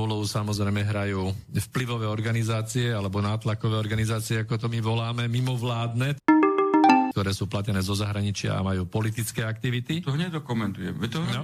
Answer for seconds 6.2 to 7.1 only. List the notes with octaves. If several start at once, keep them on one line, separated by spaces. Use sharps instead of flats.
D#4
G4
G4
D#4
G5
C4 A5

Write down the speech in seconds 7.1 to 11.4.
ktoré sú platené zo zahraničia a majú politické aktivity. To hneď dokumentujem. To hneď